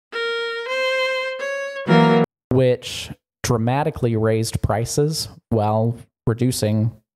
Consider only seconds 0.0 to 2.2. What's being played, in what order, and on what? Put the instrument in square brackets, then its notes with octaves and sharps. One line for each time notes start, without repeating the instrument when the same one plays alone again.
[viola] A#4
C5
C#5
[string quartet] E3 F#3 A#3 [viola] A#4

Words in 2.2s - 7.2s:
which dramatically raised prices while reducing